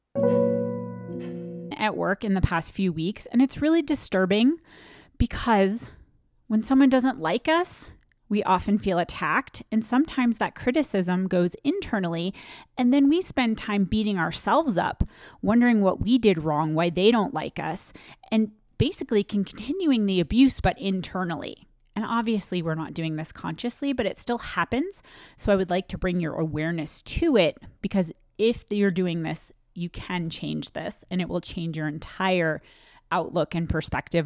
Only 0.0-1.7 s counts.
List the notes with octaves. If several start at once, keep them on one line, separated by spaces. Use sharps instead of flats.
A#2 F#3 B3 C#5
B4
C#5
F3 B3